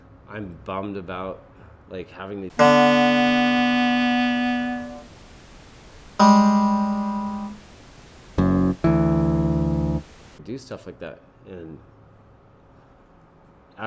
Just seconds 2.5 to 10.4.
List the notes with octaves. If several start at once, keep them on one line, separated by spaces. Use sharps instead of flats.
D3 B3
G3 G#3
F#1 F#2
D2 E3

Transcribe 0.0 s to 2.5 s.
i'm bummed about like having to